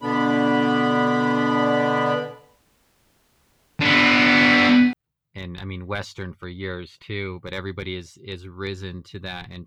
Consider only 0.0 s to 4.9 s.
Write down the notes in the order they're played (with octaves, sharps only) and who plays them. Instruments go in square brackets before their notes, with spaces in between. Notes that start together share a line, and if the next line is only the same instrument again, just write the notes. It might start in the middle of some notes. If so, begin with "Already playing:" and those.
[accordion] B2 D3 B3 D4 B5
[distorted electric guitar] D3 B3